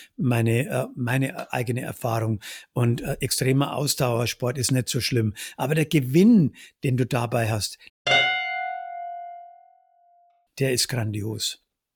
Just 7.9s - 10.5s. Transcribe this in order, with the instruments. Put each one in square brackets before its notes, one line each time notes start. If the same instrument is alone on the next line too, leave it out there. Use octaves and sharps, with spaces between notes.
[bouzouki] F5 F#5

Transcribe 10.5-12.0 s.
der ist grandios.